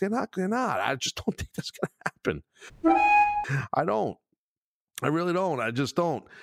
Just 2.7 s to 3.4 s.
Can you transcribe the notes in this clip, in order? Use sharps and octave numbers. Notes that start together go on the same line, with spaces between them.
E4
G5
G#5